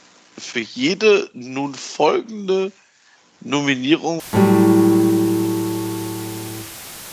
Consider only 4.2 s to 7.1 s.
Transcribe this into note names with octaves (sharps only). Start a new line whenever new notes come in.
A2 F#3 G3